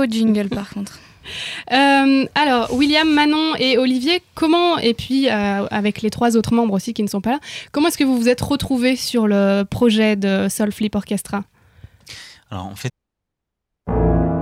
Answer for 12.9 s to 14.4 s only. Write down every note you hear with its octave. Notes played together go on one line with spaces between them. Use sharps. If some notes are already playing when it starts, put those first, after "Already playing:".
A#1 F2 E3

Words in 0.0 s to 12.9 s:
jingle par contre. Euh, alors, William, Manon et Olivier, comment, et puis euh, avec les trois autres membres aussi qui ne sont pas là, comment est-ce que vous vous êtes retrouvés sur le projet de Soul Flip Orchestra? Alors en fait,